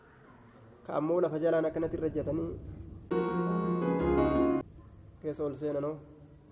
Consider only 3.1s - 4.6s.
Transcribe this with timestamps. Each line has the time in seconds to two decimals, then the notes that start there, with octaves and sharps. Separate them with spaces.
3.11 F3 F#4 A#4
3.28 F3
3.47 G#3
3.64 F3
3.81 C#3 G#4 B4
3.99 C#2 F4 G#4
4.17 C#3 D#4 F#4
4.35 C#3 F4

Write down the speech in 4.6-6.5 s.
keessa ol seenanoo